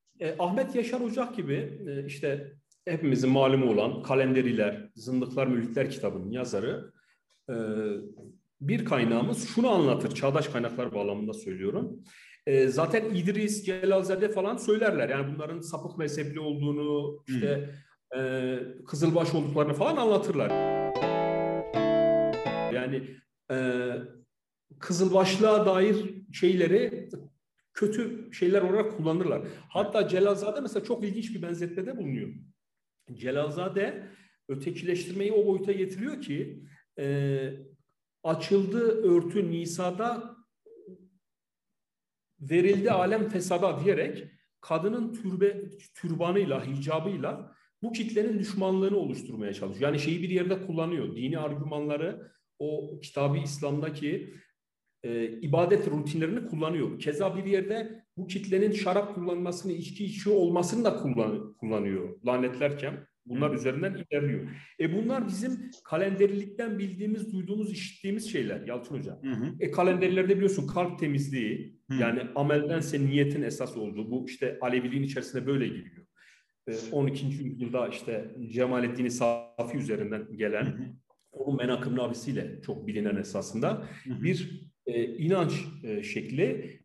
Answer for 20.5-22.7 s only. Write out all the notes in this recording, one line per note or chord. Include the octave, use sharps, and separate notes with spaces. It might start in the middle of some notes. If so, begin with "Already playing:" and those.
Already playing: D3 G3 C#4 E4 G4
B4
E3 G3 C#4 E4 A4
D3 A3 E4
A4
E3 A3 C#4 B4